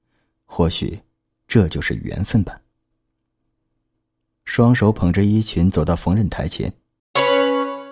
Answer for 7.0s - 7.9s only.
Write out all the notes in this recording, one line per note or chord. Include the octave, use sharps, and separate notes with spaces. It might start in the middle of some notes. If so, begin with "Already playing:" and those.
C#4 B4 C#5